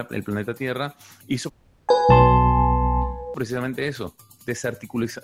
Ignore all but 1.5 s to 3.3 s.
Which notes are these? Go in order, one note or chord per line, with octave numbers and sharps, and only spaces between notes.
B4 G#5
B1 A5 C6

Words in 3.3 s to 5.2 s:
precisamente eso, desarticulizar,